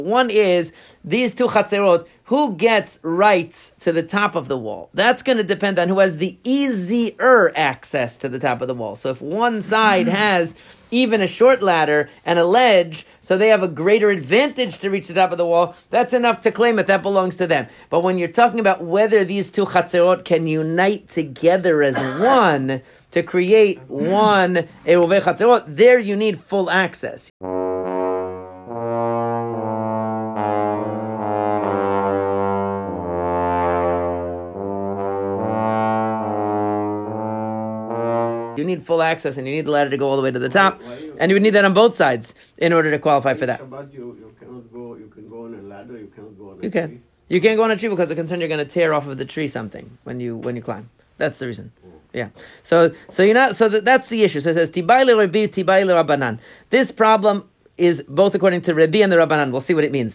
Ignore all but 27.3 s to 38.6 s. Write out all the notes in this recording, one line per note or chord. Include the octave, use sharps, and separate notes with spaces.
F#2
F#2
A#2
A2
G#2
A2
G#2
G2
G2
F2
G2
G2
A2
G#2
A2
A#2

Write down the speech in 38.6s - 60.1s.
You need full access and you need the ladder to go all the way to the top. And you would need that on both sides in order to qualify for that. Shabbat, you, you cannot go, you can go on a ladder, you cannot go on a You can. tree. You can't go on a tree because the concern you're going to tear off of the tree something when you when you climb. That's the reason. Oh. Yeah. So so you're not. So that, that's the issue. So it says tibayle Rabbi tibayle Rabbanan. This problem is both according to Rabbi and the Rabbanan. We'll see what it means.